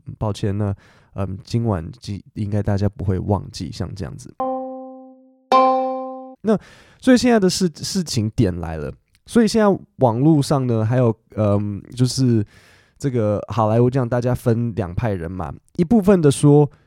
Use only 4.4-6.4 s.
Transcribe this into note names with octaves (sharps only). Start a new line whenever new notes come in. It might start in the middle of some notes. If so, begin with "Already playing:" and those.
Already playing: C4
C4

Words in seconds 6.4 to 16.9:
那所以现在的事事情点来了，所以现在网络上呢，还有嗯，就是这个好莱坞这样，大家分两派人嘛，一部分的说，